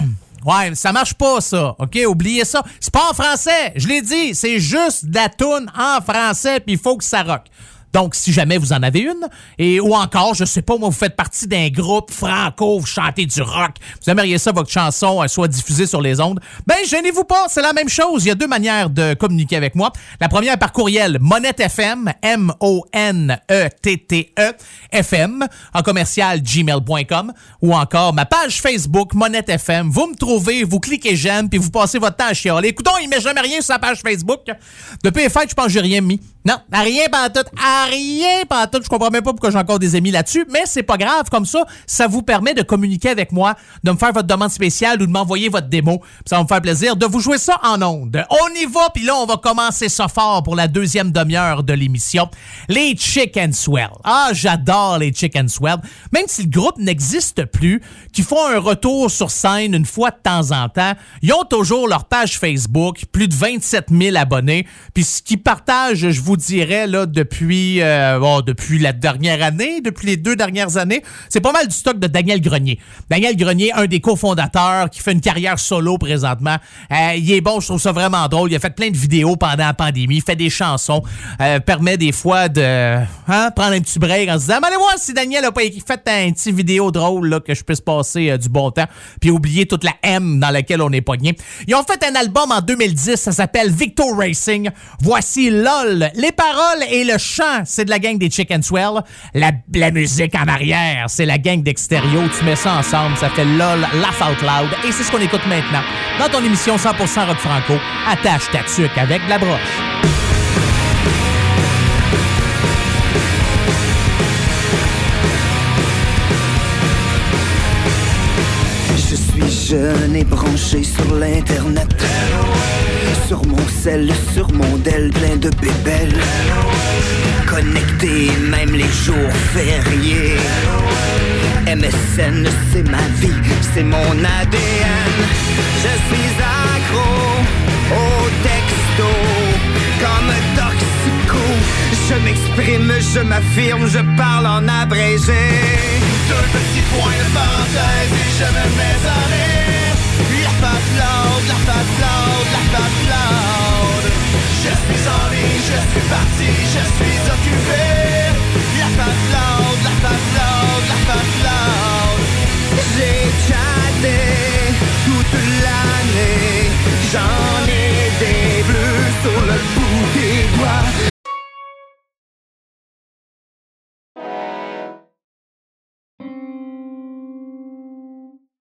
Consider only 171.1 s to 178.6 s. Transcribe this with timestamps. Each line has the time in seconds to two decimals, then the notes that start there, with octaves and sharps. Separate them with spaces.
171.25 C#5
174.17 E3 F#3 G#3 B3 D#4 E4
176.20 C4 C#4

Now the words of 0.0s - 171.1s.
Ouais, ça marche pas, ça. OK, oubliez ça. C'est pas en français. Je l'ai dit, c'est juste de la toune en français, puis il faut que ça rock. Donc, si jamais vous en avez une, et ou encore, je sais pas, moi, vous faites partie d'un groupe franco, vous chantez du rock, vous aimeriez ça, votre chanson euh, soit diffusée sur les ondes, ben, gênez-vous pas, c'est la même chose. Il y a deux manières de communiquer avec moi. La première par courriel, Monette FM, M-O-N-E-T-T-E, FM, en commercial gmail.com, ou encore ma page Facebook, Monette FM. Vous me trouvez, vous cliquez j'aime, puis vous passez votre temps à chialer. Écoutons, il met jamais rien sur sa page Facebook. Depuis les fêtes, je pense que j'ai rien mis. Non, à rien pas tout, à rien pas tout. Je comprends même pas pourquoi j'ai encore des amis là-dessus, mais c'est pas grave. Comme ça, ça vous permet de communiquer avec moi, de me faire votre demande spéciale ou de m'envoyer votre démo. Ça va me faire plaisir de vous jouer ça en ondes. On y va, puis là, on va commencer ça fort pour la deuxième demi-heure de l'émission. Les Chicken Swell. Ah, j'adore les Chicken Swell. Même si le groupe n'existe plus, qui font un retour sur scène une fois de temps en temps, ils ont toujours leur page Facebook, plus de 27 000 abonnés. Puis ce qu'ils partagent, je vous dirais, là, depuis, euh, bon, depuis la dernière année, depuis les deux dernières années, c'est pas mal du stock de Daniel Grenier. Daniel Grenier, un des cofondateurs, qui fait une carrière solo présentement. Euh, il est bon, je trouve ça vraiment drôle. Il a fait plein de vidéos pendant la pandémie, il fait des chansons, euh, permet des fois de hein, prendre un petit break en se disant, allez voir si Daniel a pas fait un petit vidéo drôle là, que je puisse passer du bon temps, puis oublier toute la M dans laquelle on est pogné. Ils ont fait un album en 2010, ça s'appelle Victor Racing. Voici LOL. Paroles et le chant, c'est de la gang des Chicken Swell. La, la musique en arrière, c'est la gang d'Extérieur. Tu mets ça ensemble, ça fait LOL, Laugh Out Loud. Et c'est ce qu'on écoute maintenant dans ton émission 100% Rock Franco. Attache ta tuque avec de la broche. Je suis jeune et branché sur l'internet Sur mon sel, sur mon Dell plein de bébelles. Connecté même les jours fériés. MSN c'est ma vie, c'est mon ADN Je suis accro au texto Comme toxico. Je m'exprime, je m'affirme, je parle en abrégé. Deux petits points de parenthèse et je me mets en rire loud, la patte loud, la patte loud. Je suis en ligne, je suis parti, je suis occupé. La patte loud, la patte loud, la patte loud. J'ai chatté toute l'année. J'en ai des bleus sur le bout des doigts.